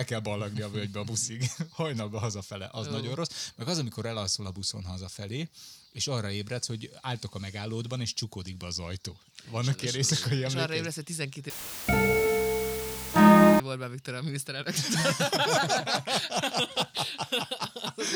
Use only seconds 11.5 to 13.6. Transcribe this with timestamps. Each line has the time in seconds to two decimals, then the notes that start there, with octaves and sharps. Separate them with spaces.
11.88 C2 A4 F5 C#7
13.16 F3 G#3 D#4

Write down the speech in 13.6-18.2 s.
év Orbán Viktor a miniszterelnök. az